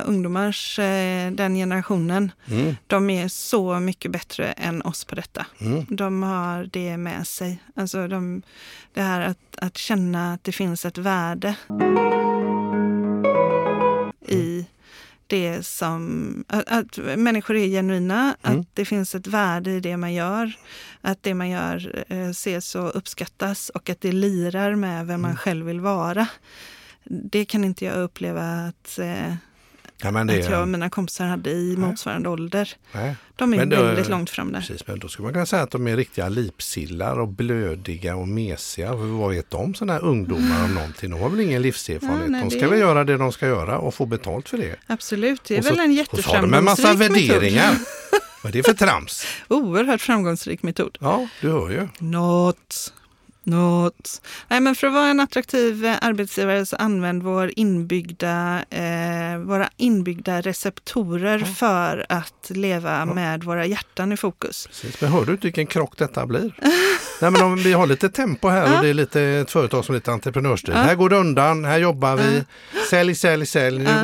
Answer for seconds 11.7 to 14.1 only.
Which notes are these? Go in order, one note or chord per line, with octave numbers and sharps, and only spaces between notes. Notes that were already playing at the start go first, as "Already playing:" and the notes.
Already playing: G#2
G#3 F#4
A#4
G#3 A#4
G#2
G#3
G#2
C#5
E3 B4
B4
G#2 G#4
B4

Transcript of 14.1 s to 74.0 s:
i det som... Att, att människor är genuina, Mm. att det finns ett värde i det man gör. Att det man gör eh, ses och uppskattas och att det lirar med vem Mm. man själv vill vara. Det kan inte jag uppleva att, eh, Ja, men det, att jag och mina kompisar hade i Nej. motsvarande ålder. nej, De är då- väldigt långt fram där. precis, men då skulle man kunna säga att de är riktiga lipsillar och blödiga och mesiga. Vad vet de sådana här ungdomar om någonting? De har väl ingen livserfarenhet. Ja, nej, de ska det- väl göra det de ska göra och få betalt för det. Absolut, det är så, väl en och så har de en massa jätteframgångsrik värderingar. metod. Vad är det för trams? Oerhört framgångsrik metod. Ja, du hör ju. Något. Något. Nej, men för att vara en attraktiv eh, arbetsgivare så använd vår inbyggda, eh, våra inbyggda receptorer för att leva med våra hjärtan i fokus. Precis. Men hör du inte vilken krock detta blir? Nej, men om vi har lite tempo här och Ja. det är lite ett företag som är lite entreprenörsstil. Ja. Här går det undan, här jobbar vi. Sälj, sälj, sälj, nu Ja.